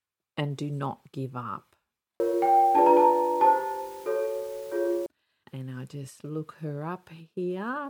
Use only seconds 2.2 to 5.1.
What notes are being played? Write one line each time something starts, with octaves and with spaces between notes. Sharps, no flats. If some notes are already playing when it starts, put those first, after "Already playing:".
Already playing: F4 A#4 C#5
G5
D4 F4 G#4 B4 D5 A5
A#5
A5
G4 C5 A5
F#4 A4 C#5
F4 G#4 C#5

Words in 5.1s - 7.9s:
And I just look her up here.